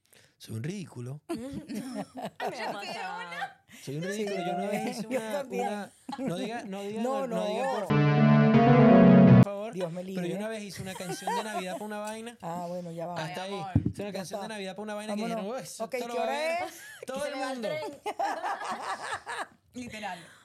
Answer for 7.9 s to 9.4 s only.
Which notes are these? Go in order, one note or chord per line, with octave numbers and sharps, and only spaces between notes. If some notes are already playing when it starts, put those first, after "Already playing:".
Already playing: D3 G#3
A3
C#3 A#3
D3 B3
C#3 A3
F#3
B2